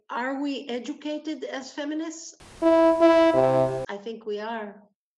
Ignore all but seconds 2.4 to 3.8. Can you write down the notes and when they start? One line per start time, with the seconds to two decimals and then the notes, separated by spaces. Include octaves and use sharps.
2.63 E4
3.01 E4
3.34 C3